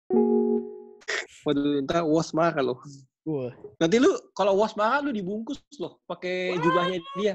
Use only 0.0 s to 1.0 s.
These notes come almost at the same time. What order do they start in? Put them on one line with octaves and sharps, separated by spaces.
F#4 A#3 G#4